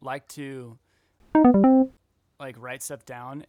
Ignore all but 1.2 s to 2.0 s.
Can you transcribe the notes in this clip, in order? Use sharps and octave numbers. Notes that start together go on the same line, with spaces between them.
D#4
B3
G3
C4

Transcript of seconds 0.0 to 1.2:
like to